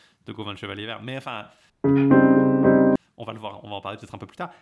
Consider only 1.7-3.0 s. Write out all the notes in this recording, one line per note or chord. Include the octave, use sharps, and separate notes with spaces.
C#3
G3 C4 D#4
C#3
G3 C4 D#4